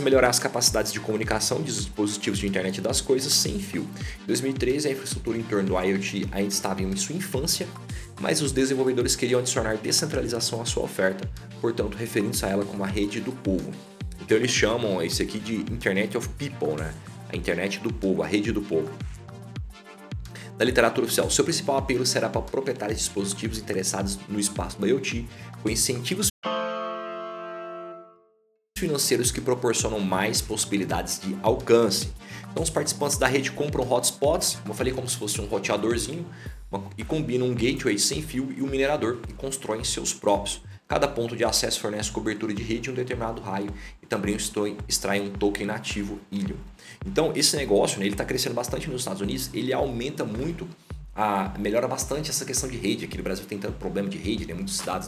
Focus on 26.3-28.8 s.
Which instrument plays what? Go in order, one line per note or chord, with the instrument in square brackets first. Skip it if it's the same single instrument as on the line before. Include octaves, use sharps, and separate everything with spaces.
[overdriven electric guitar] F3 [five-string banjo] A3 C5 [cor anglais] E5 [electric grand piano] C#6 D#6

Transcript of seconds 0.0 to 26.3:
melhorar as capacidades de comunicação de dispositivos de internet das coisas sem fio. Em 2013, a infraestrutura em torno do IoT ainda estava em sua infância, mas os desenvolvedores queriam adicionar descentralização à sua oferta, portanto referindo-se a ela como a rede do povo. Então eles chamam isso aqui de Internet of People, né? A internet do povo, a rede do povo da literatura oficial. Seu principal apelo será para proprietários de dispositivos interessados no espaço do IoT, com incentivos